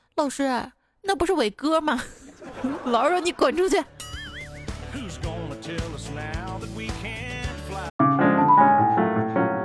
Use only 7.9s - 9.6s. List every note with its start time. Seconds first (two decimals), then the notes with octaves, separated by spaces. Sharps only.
7.99 C#3 D6
8.19 F3 G#3 D4
8.38 D3 A5
8.48 B5
8.57 G#3 G#5
8.60 C#4
8.68 G#5
8.78 A2
8.97 F#3 A3 F4
9.16 A2
9.36 F#3 C#4 F4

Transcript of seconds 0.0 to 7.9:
：“老师，那不是伟哥吗？”老师说：“你滚出去。”